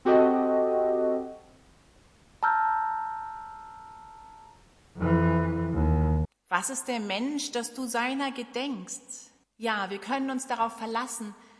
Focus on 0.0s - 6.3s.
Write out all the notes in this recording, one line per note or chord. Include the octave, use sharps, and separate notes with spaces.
C4 F#4 G4 A4 D#5
A5 A#5 E6 F6 G6
F2 E3
D#2